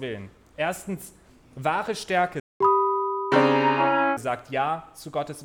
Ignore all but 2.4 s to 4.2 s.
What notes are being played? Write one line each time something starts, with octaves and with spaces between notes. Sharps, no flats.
G4 B5 D#6
C#3 C4 D4 G#5 A#5
C#4 E4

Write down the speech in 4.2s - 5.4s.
sagt Ja zu Gottes